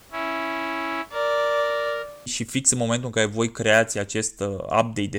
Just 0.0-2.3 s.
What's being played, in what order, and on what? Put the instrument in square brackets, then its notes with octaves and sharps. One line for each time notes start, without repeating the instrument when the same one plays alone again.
[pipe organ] C#4 E4
[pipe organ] A#4 [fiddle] D5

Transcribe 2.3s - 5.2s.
și fix în momentul în care voi creați acest uh, update de